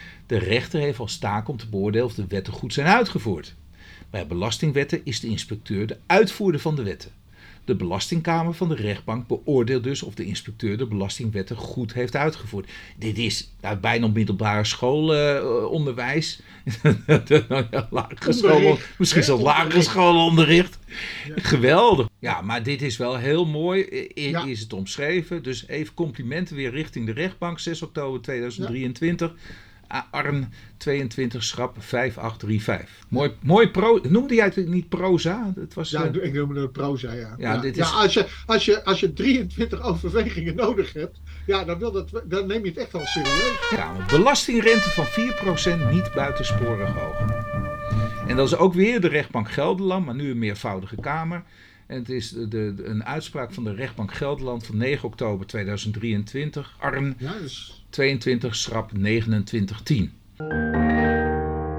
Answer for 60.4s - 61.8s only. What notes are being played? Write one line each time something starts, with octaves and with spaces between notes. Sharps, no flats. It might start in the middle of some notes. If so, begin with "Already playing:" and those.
Already playing: D#3 F6
D#2 G6
D#2 A#6
A#6
D#3
G6